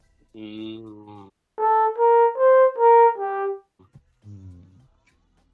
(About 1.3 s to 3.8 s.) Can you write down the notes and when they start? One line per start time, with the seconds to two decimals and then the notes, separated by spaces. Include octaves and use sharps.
1.58 A4
1.98 A#4
2.37 C5
2.78 A#4
3.18 G4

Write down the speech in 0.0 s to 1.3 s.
うーん。